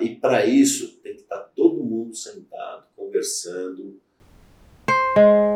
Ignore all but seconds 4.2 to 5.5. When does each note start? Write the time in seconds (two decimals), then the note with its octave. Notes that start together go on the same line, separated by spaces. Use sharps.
4.88 C5
5.16 G#3